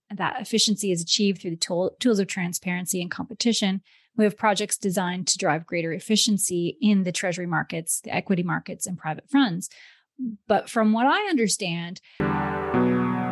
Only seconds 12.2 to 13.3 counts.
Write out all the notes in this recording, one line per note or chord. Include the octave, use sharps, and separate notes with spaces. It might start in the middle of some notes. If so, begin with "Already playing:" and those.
Already playing: E2 D3 G3 D4
B2 F#3 B3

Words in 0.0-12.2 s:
That efficiency is achieved through the tool, tools of transparency and competition. We have projects designed to drive greater efficiency in the treasury markets, the equity markets, and private funds. But from what I understand,